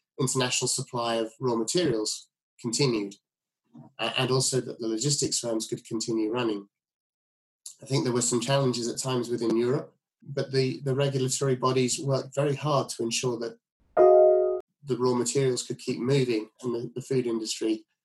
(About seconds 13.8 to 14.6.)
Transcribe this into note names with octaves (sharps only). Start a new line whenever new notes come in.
F#4 G#4 B4 D#5 F5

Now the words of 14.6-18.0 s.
the raw materials could keep moving and the, the food industry